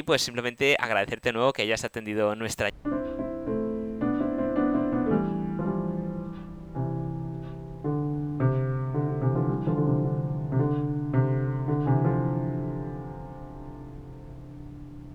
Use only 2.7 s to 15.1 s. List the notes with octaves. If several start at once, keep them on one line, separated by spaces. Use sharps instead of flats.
D4
C4 E4
C4 E4
A3 C4
B3 D4
C4 E4
C4 E4
B3 D4
C4 E4
B3 D4
A3
E3 G3
F3
E3 G3
C3 E3
D3
C3
D3
D3
C3 E3
D3 F3
E3 G3
D3 F3
D3
C3
D3
C3
D3
C3
D3
C3 E3
D3 F3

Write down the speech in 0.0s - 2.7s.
pues simplemente agradecerte de nuevo que hayas atendido nuestra